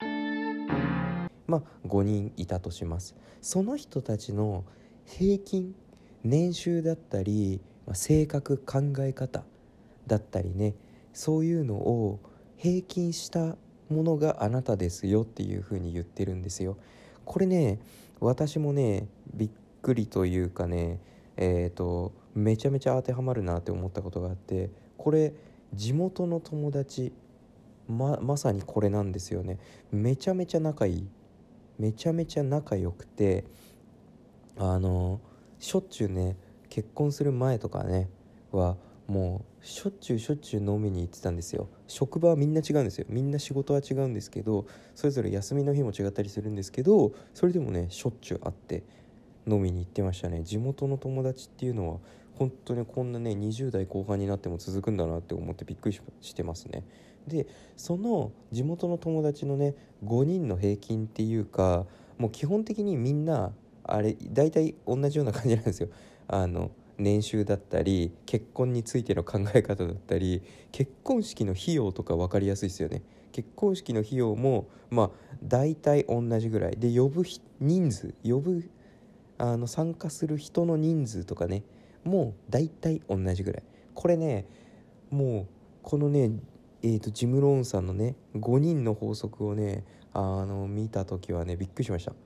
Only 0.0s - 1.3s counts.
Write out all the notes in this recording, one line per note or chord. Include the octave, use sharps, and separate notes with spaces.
A3 D4 A4
D#2 C#3 F3 F4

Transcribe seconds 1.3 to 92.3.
まあ5人いたとしますその人たちの 平均年収だったり、まあ、性格考え方だったりねそういうのを平均したものがあなたですよっていうふうに言ってるんですよ。これね私もねびっくりというかねえっ、ー、とめちゃめちゃ当てはまるなって思ったことがあってこれ地元の友達ままさにこれなんですよね。めちゃめちゃ仲いい。めちゃめちゃ仲良くてあのしょっちゅうね結婚する前とかねはもうしょっちゅうしょっちゅう飲みに行ってたんですよ。職場はみんな違うんですよ。みんな仕事は違うんですけどそれぞれ休みの日も違ったりするんですけどそれでもねしょっちゅう会って飲みに行ってましたね。地元の友達っていうのは 本当にこんなね20代後半になっても続くんだなって思ってびっくりしてますね。でその地元の友達のね5人の平均っていうかもう基本的にみんなあれ大体同じような感じなんですよ。あの年収だったり結婚についての考え方だったり結婚式の費用とか分かりやすいですよね。結婚式の費用もまあ大体同じぐらい。で呼ぶ人数呼ぶあの参加する人の人数とかねもう大体同じぐらい。これねもうこのね えーと、ジム・ローンさんのね5人の法則をね あの見た時はねびっくりしました。